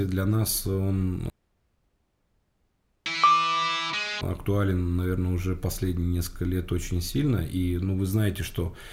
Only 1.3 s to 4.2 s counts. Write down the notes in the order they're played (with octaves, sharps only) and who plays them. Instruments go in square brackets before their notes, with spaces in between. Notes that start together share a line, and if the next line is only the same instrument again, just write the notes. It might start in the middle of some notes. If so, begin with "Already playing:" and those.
[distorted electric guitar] E3 E4
[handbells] D6
[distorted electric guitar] G#3